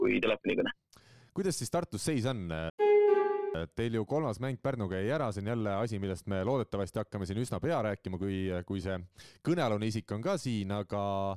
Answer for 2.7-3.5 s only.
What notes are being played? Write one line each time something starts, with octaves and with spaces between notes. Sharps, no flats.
G#4
G4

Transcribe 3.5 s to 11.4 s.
Teil ju kolmas mäng Pärnuga jäi ära, see on jälle asi, millest me loodetavasti hakkame siin üsna pea rääkima, kui, kui see kõnealune isik on ka siin, aga,